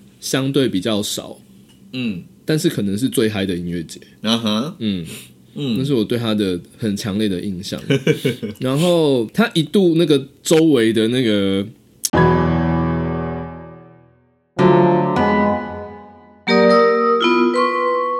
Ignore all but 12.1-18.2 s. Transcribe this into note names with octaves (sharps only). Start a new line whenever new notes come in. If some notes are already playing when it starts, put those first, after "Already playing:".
E2 B2 E3 F#3 B5 G#6
D3 F3 F#3 A3
F2 G#3 B3
F#3 A#3 G4 A#4 D5 D#6
A#4 D#6 E6
B3 E4 F4
B4 C6 C#6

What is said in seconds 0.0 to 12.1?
相对比较少，嗯，但是可能是最嗨的音乐节，啊哈，嗯。嗯那是我对他的很强烈的印象。然后他一度那个周围的那个